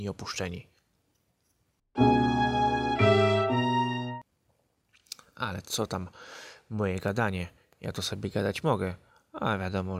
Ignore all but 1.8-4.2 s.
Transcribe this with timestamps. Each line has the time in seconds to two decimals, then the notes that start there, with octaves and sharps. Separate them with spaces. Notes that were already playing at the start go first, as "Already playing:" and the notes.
1.98 C#2 B2 G#5
2.99 G#2 G4 E5 D7
3.50 B2 A#5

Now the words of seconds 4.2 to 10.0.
Ale co tam moje gadanie? Ja to sobie gadać mogę, a wiadomo,